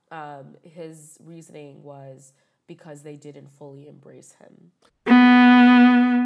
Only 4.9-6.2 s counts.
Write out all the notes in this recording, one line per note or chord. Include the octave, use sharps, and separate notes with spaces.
B3